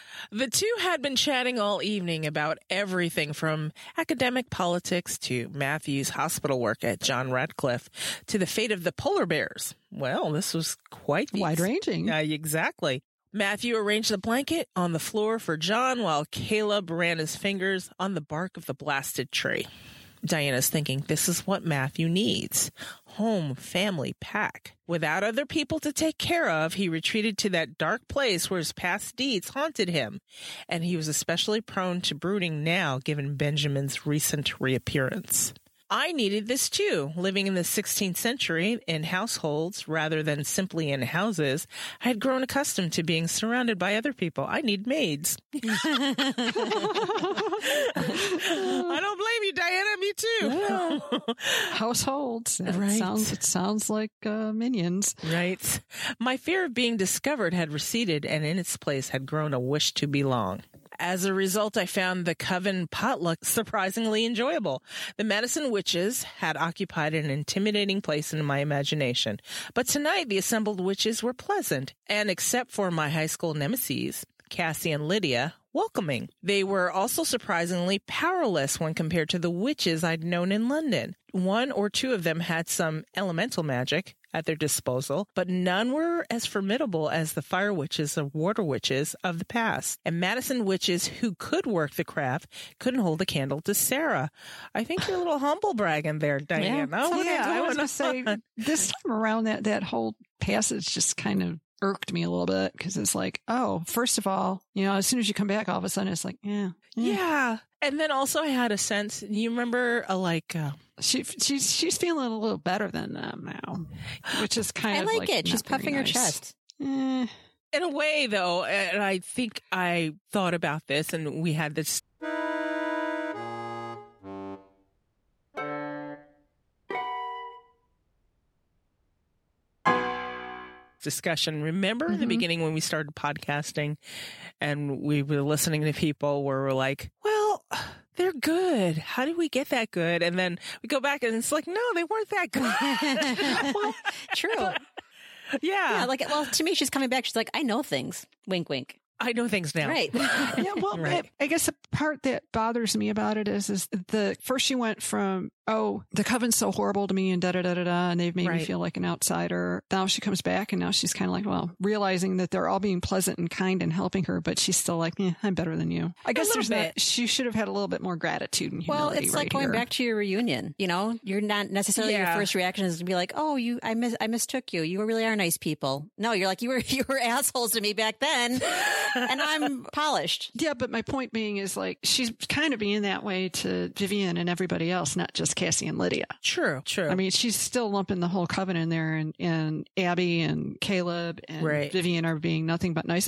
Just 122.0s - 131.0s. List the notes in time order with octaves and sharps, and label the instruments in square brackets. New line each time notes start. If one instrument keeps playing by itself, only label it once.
[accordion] D#4 E4 B4
A#2 G#4
G2
[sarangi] D3 [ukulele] A4 C5 F#5
[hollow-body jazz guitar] G4 A#4 F#5 [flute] B5
[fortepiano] B1 B3 G#5 C6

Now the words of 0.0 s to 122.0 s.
The two had been chatting all evening about everything from academic politics to Matthew's hospital work at John Radcliffe to the fate of the polar bears. Well, this was quite Wide ranging. Uh, exactly. Matthew arranged the blanket on the floor for John while Caleb ran his fingers on the bark of the blasted tree. Diana's thinking this is what Matthew needs. Home, family, pack. Without other people to take care of, he retreated to that dark place where his past deeds haunted him. And he was especially prone to brooding now given Benjamin's recent reappearance. I needed this too. Living in the 16th century in households rather than simply in houses, I had grown accustomed to being surrounded by other people. I need maids. I blame you, Diana. Me too. Households. That Right. sounds it sounds like uh, minions. Right. My fear of being discovered had receded and in its place had grown a wish to belong. As a result, I found the coven potluck surprisingly enjoyable. The Madison witches had occupied an intimidating place in my imagination, but tonight the assembled witches were pleasant, and except for my high school nemesis, Cassie and Lydia, welcoming. They were also surprisingly powerless when compared to the witches I'd known in London. One or two of them had some elemental magic at their disposal, but none were as formidable as the fire witches and water witches of the past. And Madison witches who could work the craft couldn't hold a candle to Sarah. I think you're a little humble bragging there, Diana. What yeah, I was is gonna say this time around that that whole passage just kind of irked me a little bit because it's like, oh, first of all, you know, as soon as you come back, all of a sudden it's like, yeah, yeah. Yeah. And then also I had a sense, you remember uh, like, uh, She she's she's feeling a little better than them now, which is kind I of like, it. not She's very puffing her chest. Eh, in a way though, and I think I thought about this and we had this